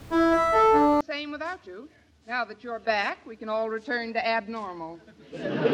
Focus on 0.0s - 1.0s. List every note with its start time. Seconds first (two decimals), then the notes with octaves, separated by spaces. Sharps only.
0.11 E4
0.32 E5
0.52 A4
0.73 D4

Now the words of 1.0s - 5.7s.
same without you. Now that you're back, we can all return to abnormal.